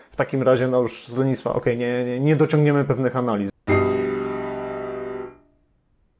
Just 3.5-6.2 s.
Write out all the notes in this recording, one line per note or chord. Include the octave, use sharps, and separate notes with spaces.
A#1 B2 G3 D#6 C7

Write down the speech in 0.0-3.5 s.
W takim razie no już z lenistwa, ok, nie, nie, nie dociągniemy pewnych analiz.